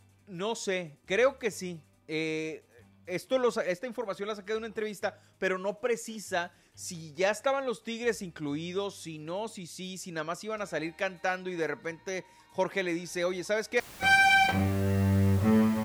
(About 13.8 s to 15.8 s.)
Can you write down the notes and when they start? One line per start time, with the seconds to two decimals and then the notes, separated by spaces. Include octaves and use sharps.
14.04 G5
14.53 G2
15.41 A2